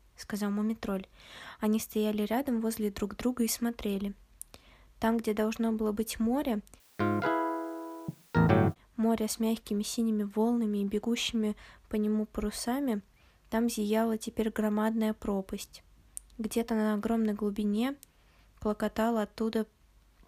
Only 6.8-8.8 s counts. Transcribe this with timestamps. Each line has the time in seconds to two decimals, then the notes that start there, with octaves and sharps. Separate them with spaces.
6.99 G#2 F4
7.22 E4 G#4 B4 F5
8.35 A1 E2 A#4
8.49 G1 A2 F#3 G4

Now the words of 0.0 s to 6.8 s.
сказал Мумитроль. Они стояли рядом возле друг друга и смотрели. Там, где должно было быть море,